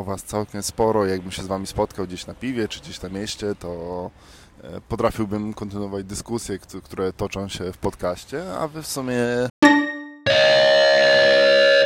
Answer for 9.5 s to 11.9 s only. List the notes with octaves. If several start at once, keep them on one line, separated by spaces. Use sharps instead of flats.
D4 A#6
C#5 D#5